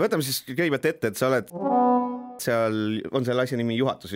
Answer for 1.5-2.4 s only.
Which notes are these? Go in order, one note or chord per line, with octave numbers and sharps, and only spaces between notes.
F3
G3
C#4
B3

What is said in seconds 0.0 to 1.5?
võtame siis kõigepealt ette, et sa oled